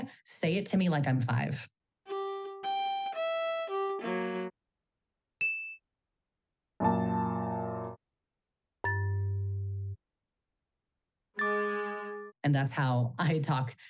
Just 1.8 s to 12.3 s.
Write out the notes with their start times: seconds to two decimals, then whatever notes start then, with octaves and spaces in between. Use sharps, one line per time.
2.07 G4
2.64 G5
3.15 E5
3.70 G4
4.02 F#3 A#3
5.41 E7
6.80 F#2 A#2 A5
8.84 G2 A6
11.39 G#3 D6 A6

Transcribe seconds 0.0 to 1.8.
say it to me like I'm five.